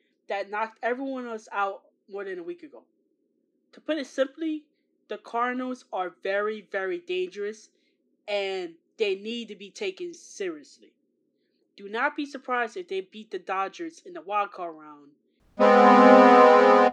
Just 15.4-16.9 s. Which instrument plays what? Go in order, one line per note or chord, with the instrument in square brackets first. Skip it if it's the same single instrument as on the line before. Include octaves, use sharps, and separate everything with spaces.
[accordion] G#3 B3 C4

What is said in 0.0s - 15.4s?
that knocked everyone else out more than a week ago. To put it simply, the Cardinals are very, very dangerous and they need to be taken seriously. Do not be surprised if they beat the Dodgers in the wildcard round